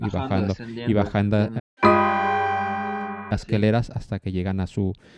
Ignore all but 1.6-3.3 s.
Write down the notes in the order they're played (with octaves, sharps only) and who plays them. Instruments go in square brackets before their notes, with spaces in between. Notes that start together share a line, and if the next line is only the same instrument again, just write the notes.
[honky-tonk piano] G2 G#3 [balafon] F4 D#5 [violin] G5 [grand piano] B5 D#6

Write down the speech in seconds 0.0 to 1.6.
y Bajando, bajando y bajando a sí.